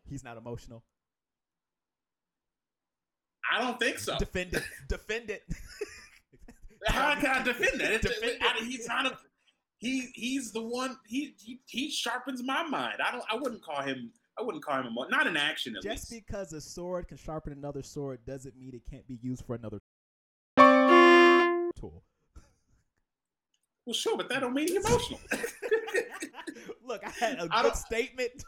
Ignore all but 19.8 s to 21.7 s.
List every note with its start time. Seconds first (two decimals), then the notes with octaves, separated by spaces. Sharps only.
20.57 C4 D5 C#6
20.89 F4